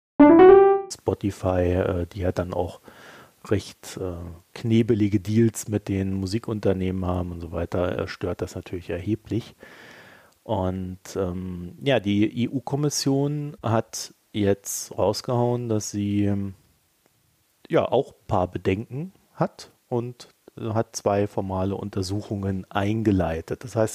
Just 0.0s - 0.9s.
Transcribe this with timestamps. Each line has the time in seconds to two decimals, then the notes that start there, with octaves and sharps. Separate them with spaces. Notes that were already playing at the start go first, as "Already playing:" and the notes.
0.20 D4
0.29 E4
0.39 F#4
0.49 G4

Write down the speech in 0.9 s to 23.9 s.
Spotify, äh, die ja dann auch recht knebelige Deals mit den Musikunternehmen haben und so weiter, stört das natürlich erheblich. Und ähm, ja, die EU-Kommission hat jetzt rausgehauen, dass sie ähm, ja auch ein paar Bedenken hat und hat zwei formale Untersuchungen eingeleitet. Das heißt,